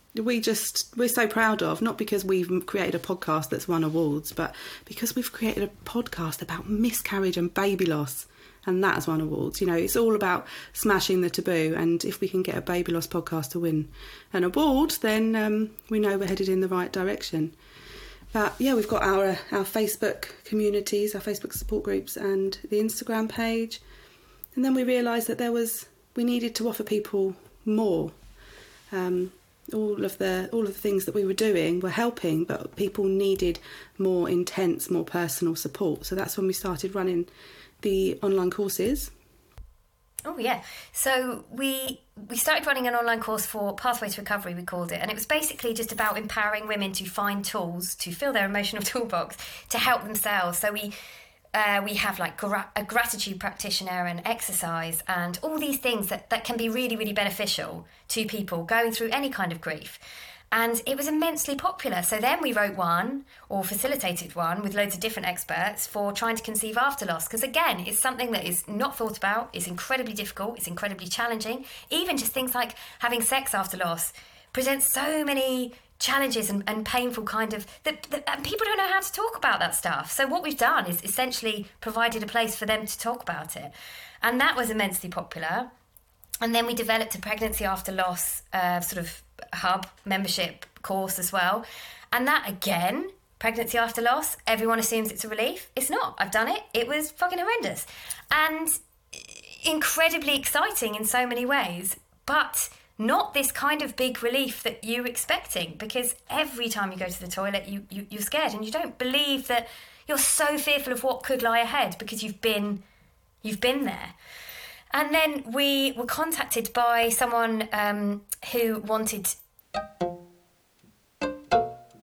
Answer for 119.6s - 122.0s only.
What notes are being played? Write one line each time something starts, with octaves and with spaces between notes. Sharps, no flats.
D#5 G5
F3
D4 C5
B2 A#3 F#4 A4 F5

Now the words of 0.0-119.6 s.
we just we're so proud of not because we've created a podcast that's won awards but because we've created a podcast about miscarriage and baby loss and that has won awards. You know it's all about smashing the taboo and if we can get a baby loss podcast to win an award then um, we know we're headed in the right direction. But yeah we've got our our facebook communities our facebook support groups and the instagram page. And then we realized that there was we needed to offer people more. Um, all of the all of the things that we were doing were helping, but people needed more intense, more personal support. So that's when we started running the online courses. Oh yeah. So we we started running an online course for Pathway to Recovery, we called it, and it was basically just about empowering women to find tools to fill their emotional toolbox to help themselves. So we uh, we have like gra- a gratitude practitioner and exercise and all these things that, that can be really really beneficial to people going through any kind of grief and it was immensely popular. So then we wrote one or facilitated one with loads of different experts for trying to conceive after loss. Because again, it's something that is not thought about, it's incredibly difficult, it's incredibly challenging. Even just things like having sex after loss presents so many challenges and, and painful kind of that, that, and people don't know how to talk about that stuff so what we've done is essentially provided a place for them to talk about it and that was immensely popular and then we developed a pregnancy after loss uh, sort of hub membership course as well. And that again, pregnancy after loss, everyone assumes it's a relief. It's not. I've done it. It was fucking horrendous. And incredibly exciting in so many ways, but not this kind of big relief that you're expecting because every time you go to the toilet you, you you're scared and you don't believe that you're so fearful of what could lie ahead because you've been you've been there and then we were contacted by someone um, who wanted